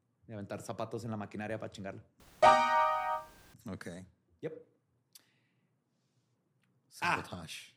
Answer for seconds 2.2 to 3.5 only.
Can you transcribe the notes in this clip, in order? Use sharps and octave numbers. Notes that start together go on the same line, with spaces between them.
D#5 F#5 G5 A#5 D6